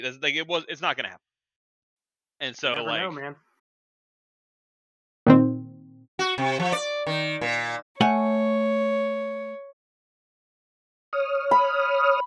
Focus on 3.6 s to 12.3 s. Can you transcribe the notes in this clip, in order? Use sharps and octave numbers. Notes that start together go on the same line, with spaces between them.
A#2 D#3 C4
F#4
C3
F3
D5
D#3
A#2
A3 C#5 F#5 G#5
C#5 D#6 F6
B5